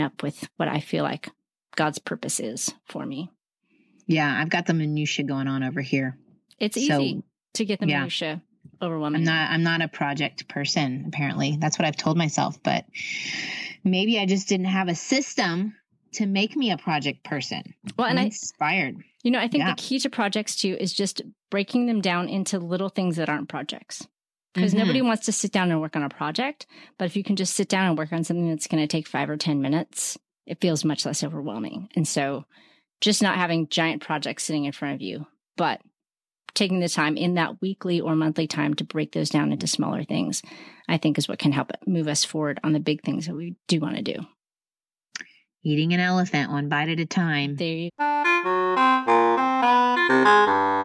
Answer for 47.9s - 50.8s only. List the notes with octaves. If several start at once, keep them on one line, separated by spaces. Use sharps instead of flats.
D4
F4
F#3
C4
A#2
C4
B3
F4
C3
G#3
G2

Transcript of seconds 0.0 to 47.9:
up with what I feel like God's purpose is for me. yeah, I've got the minutia going on over here. It's So, easy to get the yeah. minutia overwhelming. I'm not I'm not a project person apparently. That's what I've told myself, but maybe I just didn't have a system to make me a project person. well, and I'm I, inspired. you know, I think Yeah. the key to projects too is just breaking them down into little things that aren't projects. because Mhm. nobody wants to sit down and work on a project. But if you can just sit down and work on something that's going to take five or 10 minutes, it feels much less overwhelming. And so just not having giant projects sitting in front of you, but taking the time in that weekly or monthly time to break those down into smaller things, I think is what can help move us forward on the big things that we do want to do. Eating an elephant one bite at a time. There you